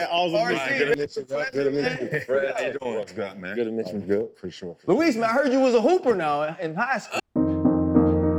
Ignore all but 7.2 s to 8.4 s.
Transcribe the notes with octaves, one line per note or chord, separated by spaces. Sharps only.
F2 D#3 C4 D#4
F2 D#3 C4 D#4
F2 D#3 A#3 D#4
D#4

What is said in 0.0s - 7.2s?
RC. Good to meet you. Good to meet you. Fred, How you doing? What's good, man? Good to meet you. Good, for sure. Luis, man, I heard you was a hooper now in high school.